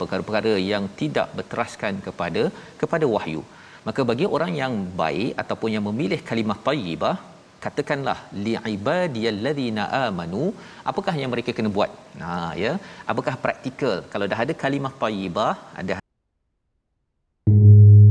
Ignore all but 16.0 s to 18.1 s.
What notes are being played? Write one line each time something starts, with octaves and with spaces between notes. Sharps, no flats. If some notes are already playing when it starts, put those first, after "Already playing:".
G#2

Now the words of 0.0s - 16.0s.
perkara-perkara yang tidak berteraskan kepada kepada wahyu. Maka bagi orang yang baik ataupun yang memilih kalimah tayyibah katakanlah li ibadiyallazina amanu apakah yang mereka kena buat? Ha ya. Apakah praktikal? Kalau dah ada kalimah tayyibah ada